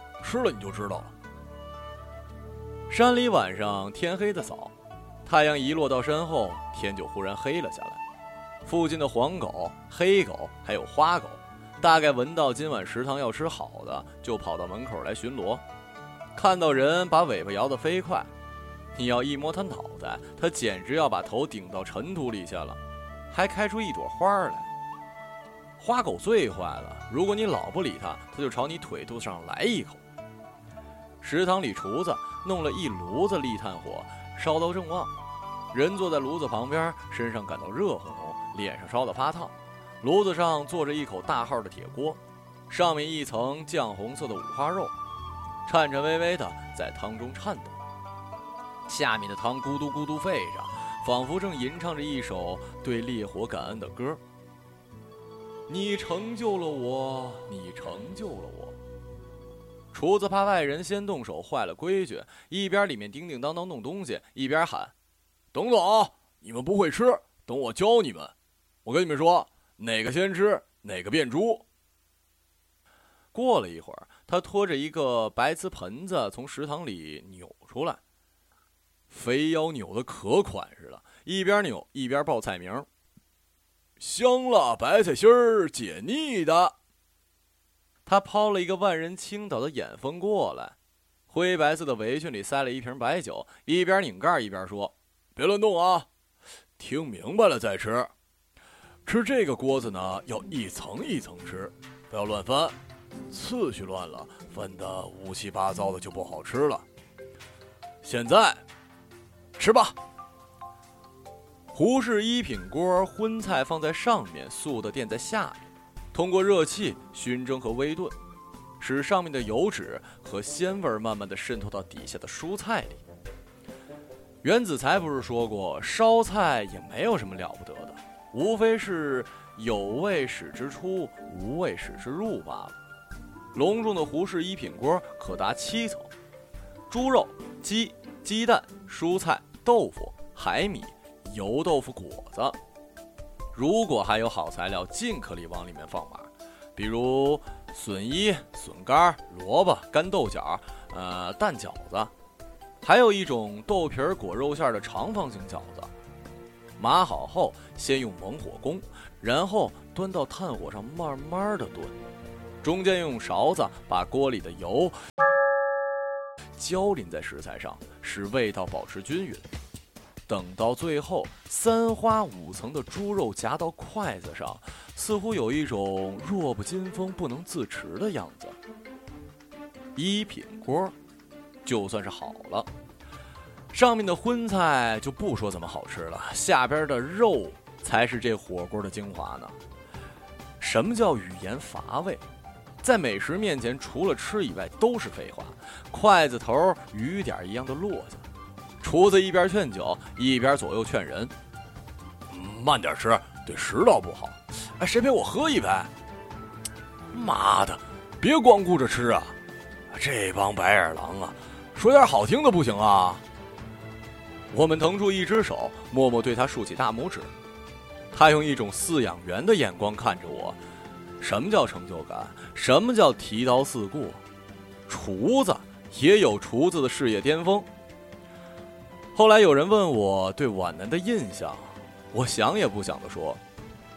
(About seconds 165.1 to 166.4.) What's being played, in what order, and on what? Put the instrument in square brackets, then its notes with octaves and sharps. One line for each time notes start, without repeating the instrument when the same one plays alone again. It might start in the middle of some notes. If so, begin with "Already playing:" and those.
[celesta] C#5 G#5 D6 E6 G#6 A6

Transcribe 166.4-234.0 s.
浇淋在食材上，使味道保持均匀。等到最后，三花五层的猪肉夹到筷子上，似乎有一种弱不禁风、不能自持的样子。一品锅，就算是好了。上面的荤菜就不说怎么好吃了，下边的肉才是这火锅的精华呢。什么叫语言乏味？在美食面前，除了吃以外都是废话。筷子头雨点一样的落下。厨子一边劝酒，一边左右劝人：“慢点吃，对食道不好。哎，谁陪我喝一杯？妈的，别光顾着吃啊！这帮白眼狼啊，说点好听的不行啊！”我们腾出一只手，默默对他竖起大拇指。他用一种饲养员的眼光看着我。什么叫成就感？什么叫提刀四顾？厨子也有厨子的事业巅峰。后来有人问我对皖南的印象，我想也不想的说